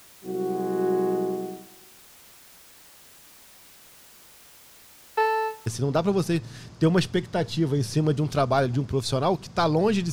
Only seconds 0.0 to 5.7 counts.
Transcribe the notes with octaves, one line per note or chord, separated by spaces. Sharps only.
C2 F#3 G#3 F#4
A4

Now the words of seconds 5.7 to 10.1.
Assim, não dá para você ter uma expectativa em cima de um trabalho de um profissional que está longe de